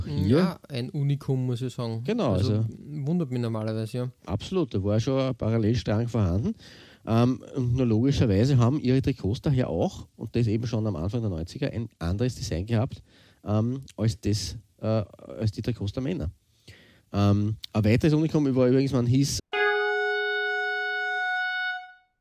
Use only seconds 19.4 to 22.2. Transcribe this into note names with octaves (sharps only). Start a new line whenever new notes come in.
G#4 F#5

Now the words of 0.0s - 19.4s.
auch hier. Ja, ein Unikum, muss ich sagen. Genau. Also, also wundert mich normalerweise, ja. Absolut, da war schon ein Parallelstrang vorhanden. Ähm, und nur logischerweise haben ihre Trikots daher auch, und das eben schon am Anfang der 90er, ein anderes Design gehabt ähm, als, das, äh, als die Trikots der Männer. Ähm, ein weiteres Unikum war übrigens, man hieß